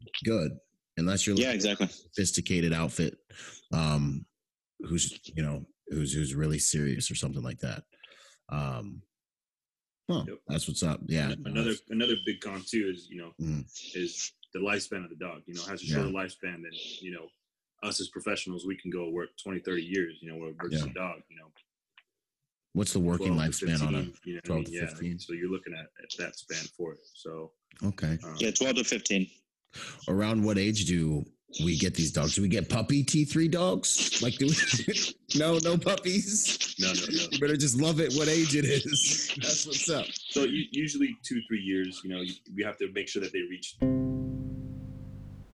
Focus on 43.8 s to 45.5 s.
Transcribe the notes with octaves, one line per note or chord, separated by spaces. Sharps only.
G1 C3 C4